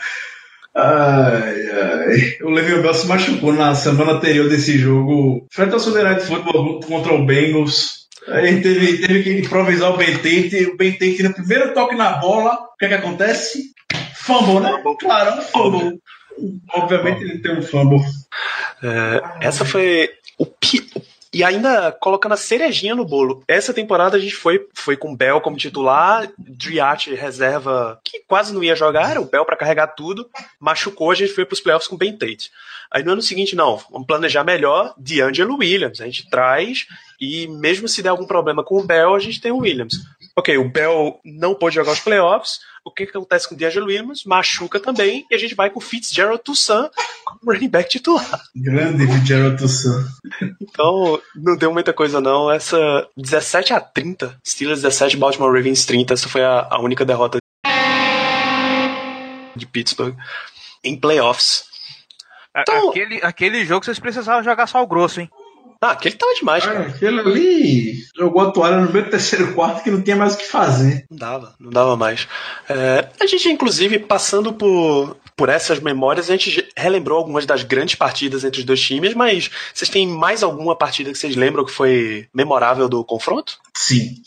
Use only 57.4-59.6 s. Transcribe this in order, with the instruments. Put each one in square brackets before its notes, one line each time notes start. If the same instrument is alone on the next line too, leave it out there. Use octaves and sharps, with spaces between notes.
[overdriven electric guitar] C4 C#4